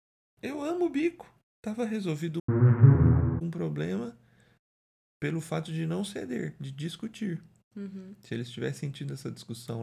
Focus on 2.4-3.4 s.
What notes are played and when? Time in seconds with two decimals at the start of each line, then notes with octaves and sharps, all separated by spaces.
2.48 A#2
2.60 B2
2.71 A#2
2.83 C#3
2.94 E2